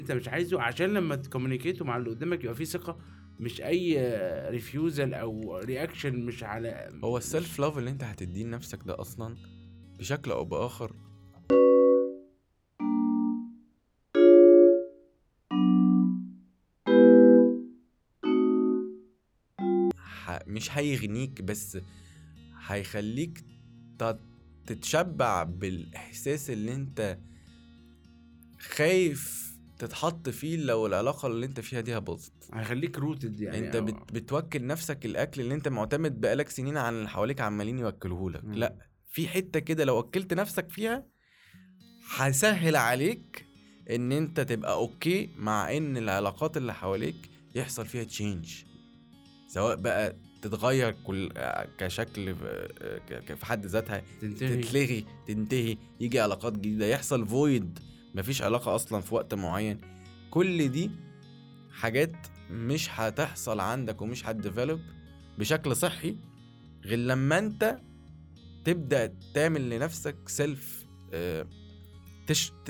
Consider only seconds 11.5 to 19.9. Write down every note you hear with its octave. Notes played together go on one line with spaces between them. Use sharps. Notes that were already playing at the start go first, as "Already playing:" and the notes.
Already playing: C#4 F#4 B4 D5
G3 A#3 D4
D4 F4 G#4 C#5
F#3 B3 D4
G#3 B3 E4 G4 B4
A3 C4 D#4 F#4
G3 C4 F4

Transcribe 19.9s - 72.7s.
مش هيغنيك بس هيخليك. تتشبع بالإحساس اللي أنت خايف تتحط فيه لو العلاقة اللي أنت فيها دي باظت هيخليك rooted يعني أنت أو- بت... بتوكل نفسك الأكل اللي أنت معتمد بقالك سنين عن اللي حواليك عمالين يوكلوهولك مم. لا في حتة كده لو اكلت نفسك فيها هيسهل عليك إن أنت تبقى okay مع إن العلاقات اللي حواليك يحصل فيها change سواء بقى تتغير كل كشكل ك- ك- في حد ذاتها تنتهي. تتلغي تنتهي يجي علاقات جديدة يحصل void مفيش علاقة أصلا في وقت معين. كل دي حاجات مش هتحصل عندك ومش هت develop بشكل صحي غير لما أنت تبدأ تعمل لنفسك self تش